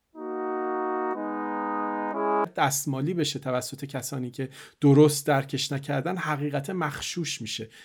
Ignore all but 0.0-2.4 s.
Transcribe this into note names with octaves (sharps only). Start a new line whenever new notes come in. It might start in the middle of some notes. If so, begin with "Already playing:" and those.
A#3 D#4 F#4
G#3 B3 D#4
G#3 C#4 E4 G#4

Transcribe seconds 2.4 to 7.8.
دستمالی بشه توسط کسانی که درست درکش نکردن حقیقت مخشوش میشه